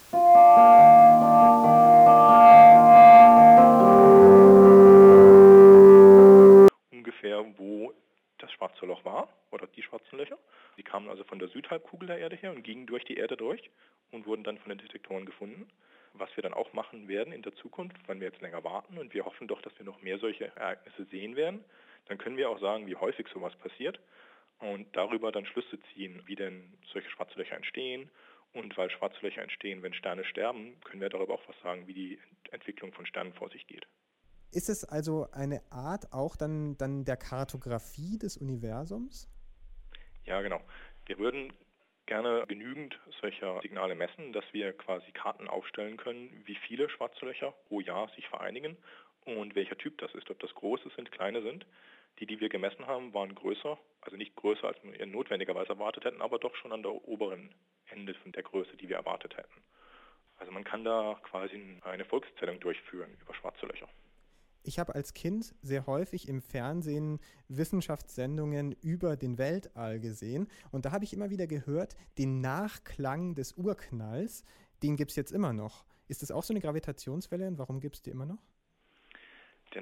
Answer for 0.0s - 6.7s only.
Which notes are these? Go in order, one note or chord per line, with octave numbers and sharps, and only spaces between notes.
F4
D4
A#3
D#3
F4
D4
A#3
D#3
F4
D4
A#3
D#3
F4
D4
A#3
D#3
C4
G3
D3
G2
C4
G3
D3
G2
C4
G3
D3
G2
C4
G3